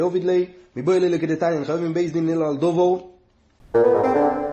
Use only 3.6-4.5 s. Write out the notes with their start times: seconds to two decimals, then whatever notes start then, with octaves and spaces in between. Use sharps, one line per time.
3.74 A#2
3.84 B3
3.94 G#2
4.04 C4
4.14 D3